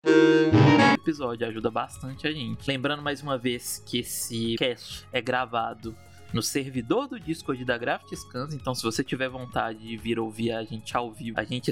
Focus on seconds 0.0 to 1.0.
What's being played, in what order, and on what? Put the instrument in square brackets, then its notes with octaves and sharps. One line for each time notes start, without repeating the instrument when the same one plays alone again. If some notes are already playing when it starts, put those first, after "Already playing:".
[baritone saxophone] D#3 [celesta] E4 F#4 G4
[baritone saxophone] G2 [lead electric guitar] A#2 C#3 [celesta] D#4 G#4 B4
[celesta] D4 [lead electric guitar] A#4
[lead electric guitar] A#3 B4 [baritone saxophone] C#4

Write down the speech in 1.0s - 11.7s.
episódio, ajuda bastante a gente. Lembrando mais uma vez que esse cast é gravado no servidor do Discord da Graft Scans, então se você tiver vontade de vir ouvir a gente ao vivo, a gente